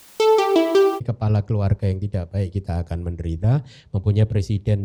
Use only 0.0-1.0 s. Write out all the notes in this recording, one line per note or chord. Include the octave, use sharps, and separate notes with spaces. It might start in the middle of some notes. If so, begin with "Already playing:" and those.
A4
G4
E4
G4